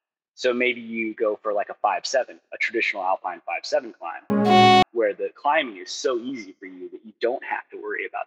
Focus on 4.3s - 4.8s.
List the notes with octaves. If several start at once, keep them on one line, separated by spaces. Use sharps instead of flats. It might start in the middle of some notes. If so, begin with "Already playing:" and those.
Already playing: A#2 G#3 C#4
F#4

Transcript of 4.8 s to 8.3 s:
where the climbing is so easy for you that you don't have to worry about